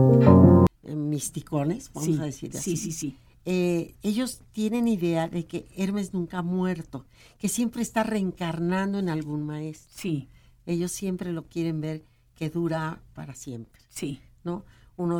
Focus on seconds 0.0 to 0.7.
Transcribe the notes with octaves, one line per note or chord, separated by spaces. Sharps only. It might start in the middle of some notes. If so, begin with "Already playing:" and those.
Already playing: C3
A#3
F#2
F3